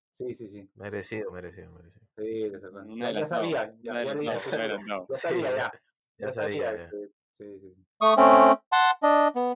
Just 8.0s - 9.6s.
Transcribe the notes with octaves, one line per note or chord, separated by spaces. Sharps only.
A3 C#6 D#6
A3 C4 C#4
F#5 A5 C6
D4 D#5
B3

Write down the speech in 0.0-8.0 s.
Sí, sí, sí. Merecido, merecido, merecido. Sí, le sacó. Ya, sabía. Ya, ya ya sabía, ya. Ya sabía, ya. este, Sí, sí, sí.